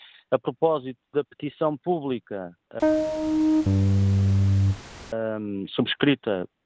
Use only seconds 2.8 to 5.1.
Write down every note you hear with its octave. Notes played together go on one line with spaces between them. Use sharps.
D#4
G2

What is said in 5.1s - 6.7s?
um, subscrita